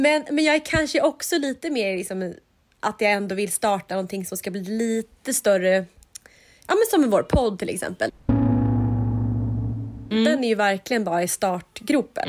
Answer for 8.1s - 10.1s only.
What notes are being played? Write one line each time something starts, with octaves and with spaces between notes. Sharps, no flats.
B1 A2 B3 C#4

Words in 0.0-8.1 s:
Men, men jag är kanske också lite mer liksom, att jag ändå vill starta någonting som ska bli lite större ja, men som vår podd till exempel.